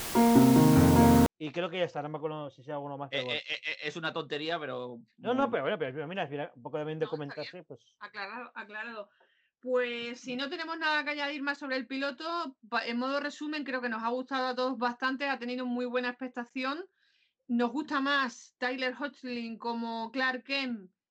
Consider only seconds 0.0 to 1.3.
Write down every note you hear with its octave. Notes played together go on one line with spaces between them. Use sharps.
A#3
C3
D#3
F2
A#3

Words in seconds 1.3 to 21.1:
y creo que ya está, no me acuerdo si sea alguno más. Eh, eh, eh, es una tontería, pero. No, no, pero bueno, pero mira, un poco también de comentarse, pues. Aclarado, aclarado. Pues si no tenemos nada que añadir más sobre el piloto, en modo resumen, creo que nos ha gustado a todos bastante, ha tenido muy buena expectación. Nos gusta más Tyler Hoechlin como Clark Kent